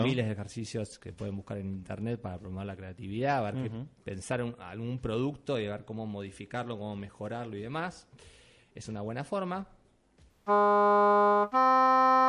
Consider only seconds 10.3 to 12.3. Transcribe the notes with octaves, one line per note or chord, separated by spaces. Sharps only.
G#3
C4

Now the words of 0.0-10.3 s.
miles de ejercicios que pueden buscar en internet para promover la creatividad, ver pensar un- algún producto y ver cómo modificarlo, cómo mejorarlo y demás. Es una buena forma.